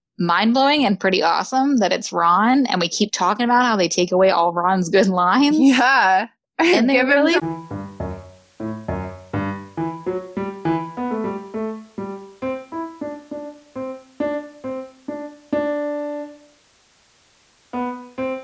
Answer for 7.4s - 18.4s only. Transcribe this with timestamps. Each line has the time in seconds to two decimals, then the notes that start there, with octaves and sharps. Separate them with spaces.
7.41 E3
7.71 G2
8.00 F#2
8.60 A2
8.88 F#2
9.33 G2
9.77 E3
10.06 F#3
10.37 G3
10.65 E3
10.97 B3
11.11 A3
11.24 G3
11.54 A3
11.98 G3
12.42 C4
12.72 E4
13.01 D4
13.31 D4
13.76 C4
14.20 D4
14.64 C4
15.08 D4
15.53 D4
17.73 B3
18.18 C4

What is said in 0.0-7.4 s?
mind blowing and pretty awesome that it's Ron. And we keep talking about how they take away all Ron's good lines. Yeah. And they really do.